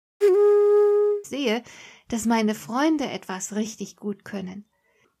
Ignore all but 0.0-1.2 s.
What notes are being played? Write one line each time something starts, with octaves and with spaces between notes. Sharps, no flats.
G#4
F#4
G#4